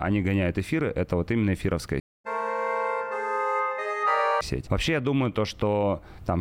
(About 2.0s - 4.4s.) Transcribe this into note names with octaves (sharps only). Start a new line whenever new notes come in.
A3 A#4 C5 A5
G#4 C5 A5
G#4 D#5 D#6
A#4 C#5 D5 G5 B5 F6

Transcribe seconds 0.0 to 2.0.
они гоняют эфиры, это вот именно эфировская